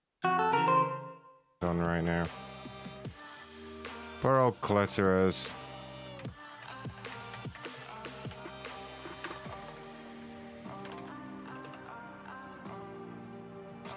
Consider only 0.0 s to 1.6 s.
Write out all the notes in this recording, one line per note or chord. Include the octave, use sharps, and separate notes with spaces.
F2 F#4
A4
C#3 E3 A#4
C5